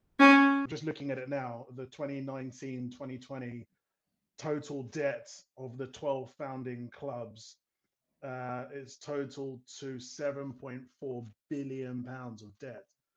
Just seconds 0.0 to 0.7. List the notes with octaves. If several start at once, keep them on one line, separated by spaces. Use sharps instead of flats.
C#4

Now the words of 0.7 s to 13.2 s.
Just looking at it now, the 2019-2020 total debt of the 12 founding clubs uh, is total to 7.4 billion pounds of debt,